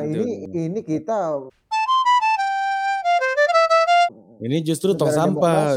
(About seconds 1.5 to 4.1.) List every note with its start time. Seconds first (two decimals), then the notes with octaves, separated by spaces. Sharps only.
1.71 A5
1.87 C6
2.04 B5
2.21 A5
2.37 G5
3.03 F5
3.20 C5
3.36 D5
3.48 F5
3.53 E5
3.69 E5
3.86 F5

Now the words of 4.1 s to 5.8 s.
Ini justru tong sampah.